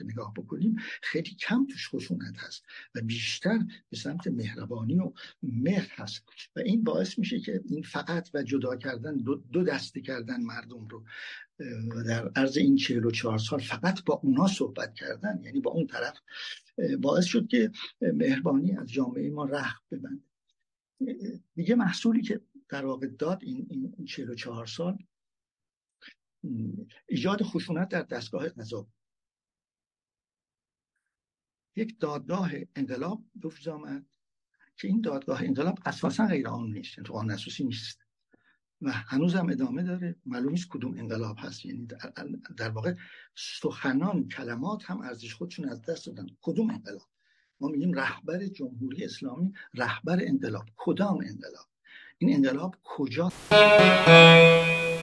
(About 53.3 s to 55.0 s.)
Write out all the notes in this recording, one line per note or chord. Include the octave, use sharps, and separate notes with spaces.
G#3
F#3
E3